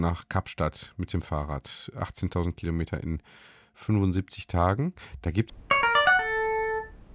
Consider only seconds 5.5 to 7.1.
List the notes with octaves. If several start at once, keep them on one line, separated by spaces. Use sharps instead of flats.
C#5
A#4
D5
F#5
A4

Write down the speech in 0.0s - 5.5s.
nach Kapstadt mit dem Fahrrad. 18.000 Kilometer in 75 Tagen. Da gibt